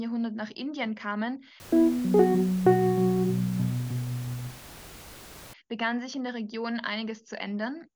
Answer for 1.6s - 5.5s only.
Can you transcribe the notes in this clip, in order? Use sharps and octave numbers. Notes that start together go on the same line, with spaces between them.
B3 E4
F#3
G#4
F#4
F#3
B2 F#4
F#3
B2
B2
B2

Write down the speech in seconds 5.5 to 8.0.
begann sich in der Region einiges zu ändern.